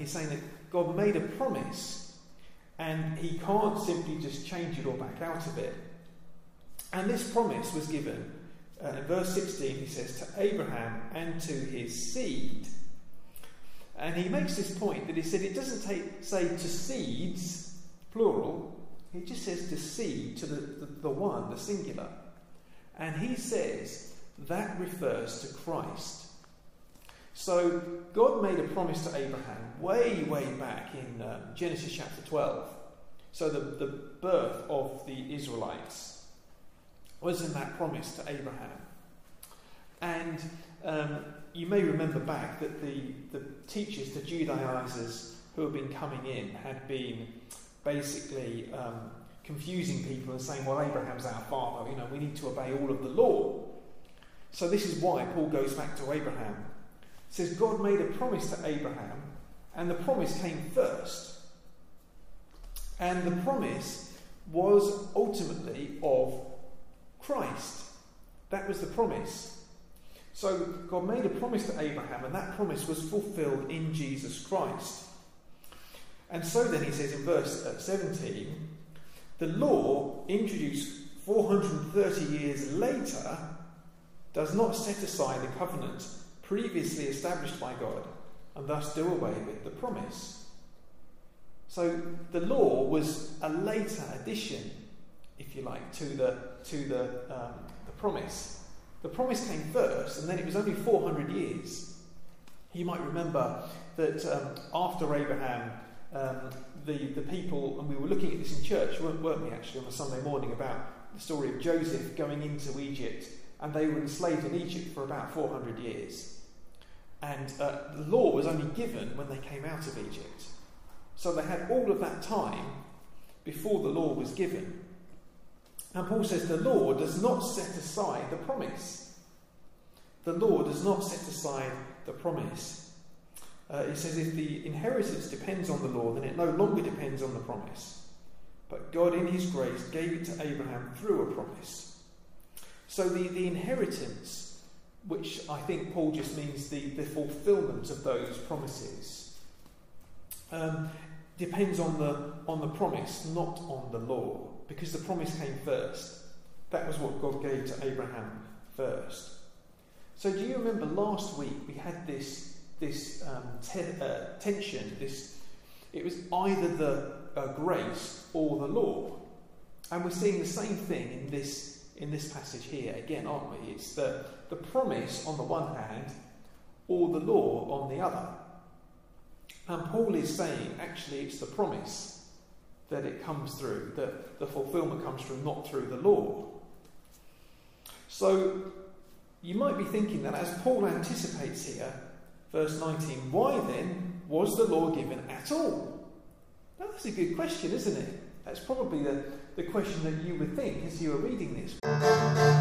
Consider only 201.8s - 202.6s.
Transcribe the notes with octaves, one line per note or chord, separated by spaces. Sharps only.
D2
D3 F3 A3
D2
D3 F3 A3